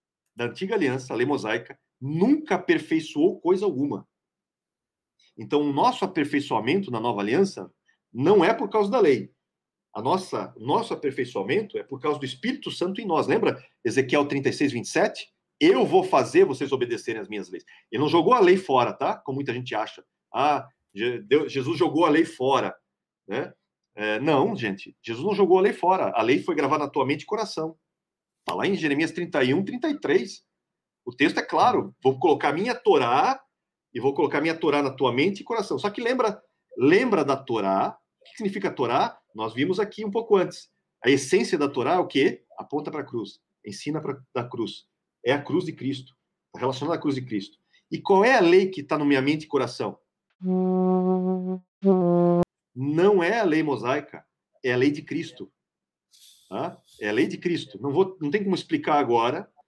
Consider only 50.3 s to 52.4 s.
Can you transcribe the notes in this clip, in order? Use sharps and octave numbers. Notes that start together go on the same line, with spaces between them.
F#3
G3
F#3
F3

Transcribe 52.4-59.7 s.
Não é a lei mosaica, é a lei de Cristo. Tá? É a lei de Cristo. Não, vou, não tem como explicar agora,